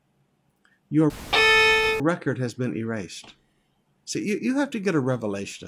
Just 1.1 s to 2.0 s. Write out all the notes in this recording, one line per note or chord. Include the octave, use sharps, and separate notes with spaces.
A4 D#6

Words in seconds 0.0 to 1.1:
your